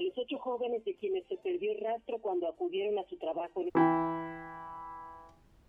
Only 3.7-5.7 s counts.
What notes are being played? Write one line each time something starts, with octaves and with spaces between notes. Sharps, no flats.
E3 E4 G5